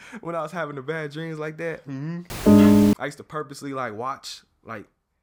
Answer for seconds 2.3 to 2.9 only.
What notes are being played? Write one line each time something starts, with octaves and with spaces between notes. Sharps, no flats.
G#2 G#3 D4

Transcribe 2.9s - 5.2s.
I used to purposely like watch like